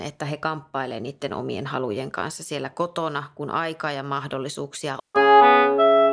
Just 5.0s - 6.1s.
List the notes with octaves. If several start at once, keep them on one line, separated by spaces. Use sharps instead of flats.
C#3 G#4
B3
E5